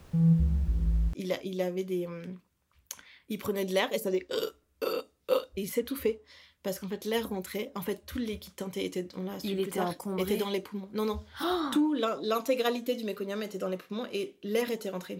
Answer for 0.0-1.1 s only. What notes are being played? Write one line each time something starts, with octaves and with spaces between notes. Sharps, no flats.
E3
C#2
A1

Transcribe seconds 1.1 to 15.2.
Il, a, il avait des. hum, il prenait de l'air et ça des. euh, euh, euh, et il s'étouffait. Parce qu'en fait, l'air rentrait. En fait, tout le liquide teinté était. On l'a Il plus était tard, encombré. était dans les poumons. Non, non. Oh Tout l'in- l'intégralité du méconium était dans les poumons et l'air était rentré une